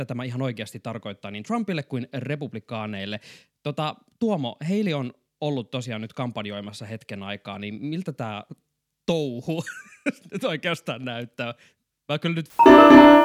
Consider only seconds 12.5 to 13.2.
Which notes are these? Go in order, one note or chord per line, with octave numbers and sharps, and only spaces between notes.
A#5
D4 E4
A#4
D4 E4
A#5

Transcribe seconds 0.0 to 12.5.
tämä ihan oikeasti tarkoittaa niin Trumpille kuin republikaaneille. Tota, Tuomo, Haley on ollut tosiaan nyt kampanjoimassa hetken aikaa, niin miltä tämä touhu nyt oikeastaan näyttää? Mä kyllä nyt